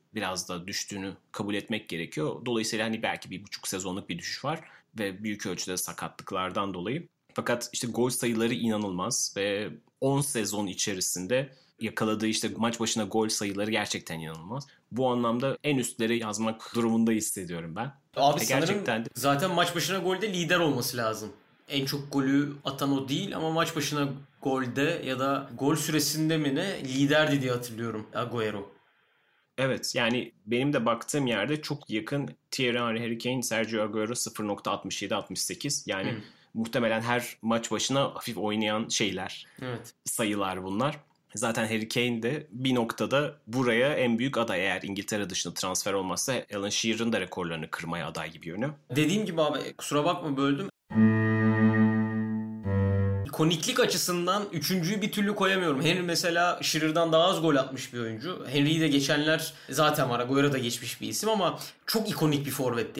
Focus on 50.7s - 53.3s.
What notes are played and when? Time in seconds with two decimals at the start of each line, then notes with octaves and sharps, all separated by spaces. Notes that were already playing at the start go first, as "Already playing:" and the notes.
50.92 A2
52.65 G2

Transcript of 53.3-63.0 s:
İkoniklik açısından üçüncüyü bir türlü koyamıyorum. Henry mesela Shearer'dan daha az gol atmış bir oyuncu. Henry'i de geçenler zaten var. Agüero da geçmiş bir isim ama çok ikonik bir forvetti.